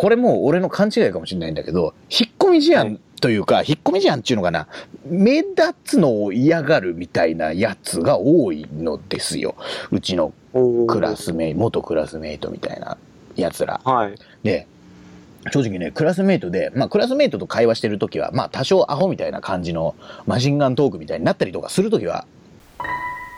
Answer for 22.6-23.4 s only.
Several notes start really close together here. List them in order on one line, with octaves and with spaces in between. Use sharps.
B5 A#6 B6